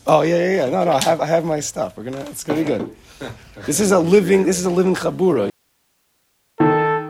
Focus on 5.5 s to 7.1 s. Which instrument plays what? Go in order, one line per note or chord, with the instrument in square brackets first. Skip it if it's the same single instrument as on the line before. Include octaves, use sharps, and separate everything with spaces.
[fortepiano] D#3 [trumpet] A4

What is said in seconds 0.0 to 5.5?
Oh yeah, yeah, yeah. No, no. I have, I have my stuff. We're gonna. It's gonna be good. This is a living. This is a living chabura.